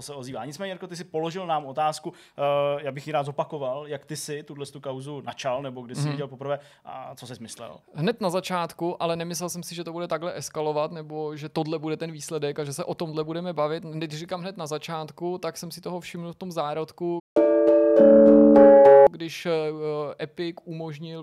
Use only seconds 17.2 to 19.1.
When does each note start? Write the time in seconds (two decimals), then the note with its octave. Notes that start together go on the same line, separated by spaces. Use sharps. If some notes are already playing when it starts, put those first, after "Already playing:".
17.36 E4 A4 D5
17.67 E4 A4 D5
17.96 A3 D4 A4 C#5
18.26 A3 D4 A4 C#5
18.55 G#4 C#5 G#5
18.85 G#4 C#5 G#5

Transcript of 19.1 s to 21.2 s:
když uh, Epic umožnil